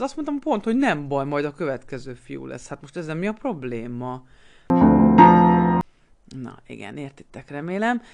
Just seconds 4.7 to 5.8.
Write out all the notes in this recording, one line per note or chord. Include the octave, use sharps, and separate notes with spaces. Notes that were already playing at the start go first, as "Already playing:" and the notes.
Already playing: F3 C4
D2
D2
F3 A#5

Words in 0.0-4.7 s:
Azt mondtam pont, hogy nem baj, majd a következő fiú lesz. Hát most ezzel mi a probléma?